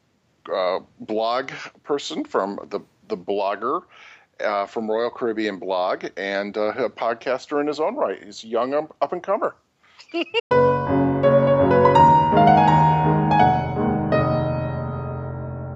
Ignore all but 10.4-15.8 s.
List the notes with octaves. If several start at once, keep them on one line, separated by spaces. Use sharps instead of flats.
F#1 B4
F#2 C#3 F#3
F#1 C#5
C#5
F#2 C#3 F#3
B4
B5
D#2 A#5
D#3 G#3 F5
F#5
G#5
D#2 A#5
D#3 G#3
G#5
F1 F#5
D#2 D#3 G#3
F1 D#5